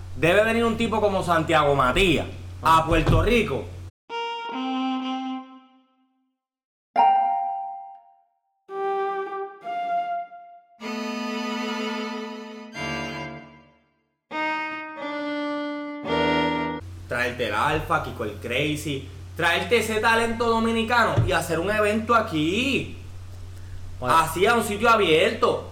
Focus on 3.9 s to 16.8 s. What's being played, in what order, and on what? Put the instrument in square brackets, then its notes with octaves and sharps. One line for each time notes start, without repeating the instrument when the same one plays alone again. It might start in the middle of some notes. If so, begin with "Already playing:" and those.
[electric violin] A#4
C4
C4
[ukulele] F5 G5 A#5
[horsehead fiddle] G4
F5
[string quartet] A3 B3 A4 D#5 B5
D#2 D3 E4 F5 G6
[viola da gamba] D#4
D4
E2 D4 A#4